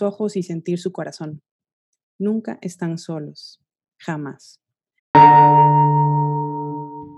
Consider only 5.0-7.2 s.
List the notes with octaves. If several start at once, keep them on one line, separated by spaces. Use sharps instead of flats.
D3 A#5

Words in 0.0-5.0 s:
ojos y sentir su corazón. Nunca están solos, jamás.